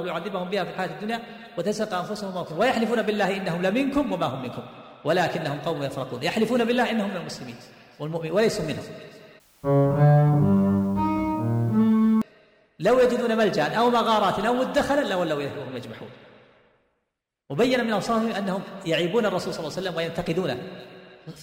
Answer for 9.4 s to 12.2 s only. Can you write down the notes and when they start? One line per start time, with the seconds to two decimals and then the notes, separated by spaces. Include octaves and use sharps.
9.64 C#3
9.93 D3
10.38 G2
10.97 D#4
11.34 A#2
11.72 A3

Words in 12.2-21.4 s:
لو يجدون ملجأ أو مغارات أو مدخلا لولوا إليه وهم يجمحون. وبين من اوصافهم أنهم يعيبون الرسول صلى الله عليه وسلم وينتقدونه في